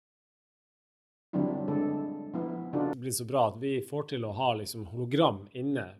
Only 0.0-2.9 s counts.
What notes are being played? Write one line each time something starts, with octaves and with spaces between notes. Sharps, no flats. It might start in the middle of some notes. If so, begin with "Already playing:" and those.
D3 F#3 G3 C4 D4 E4
D3 G#3 A4
F3 B3 E4
C#3 D4 D#4 F4 F#4 A4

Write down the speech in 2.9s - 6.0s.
blir så bra at vi får til å ha liksom hologram inne